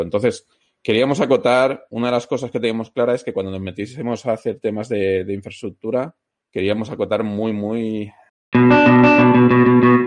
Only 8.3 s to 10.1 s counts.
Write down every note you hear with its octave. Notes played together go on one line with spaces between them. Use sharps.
B2
D4
B2
D4
B2
B2
B2
B2
B2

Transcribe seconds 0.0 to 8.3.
Entonces, queríamos acotar, una de las cosas que teníamos clara es que cuando nos metiésemos a hacer temas de, infraestructura, queríamos acotar muy, muy